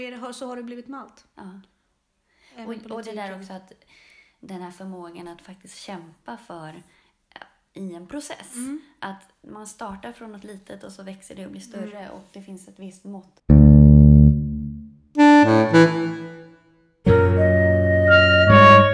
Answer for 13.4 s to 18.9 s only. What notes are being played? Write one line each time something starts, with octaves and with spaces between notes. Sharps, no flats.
D2
D4
A2
E3
F#2 A#2 F#3 A#4
D#5
F6
G#2 G3 C#5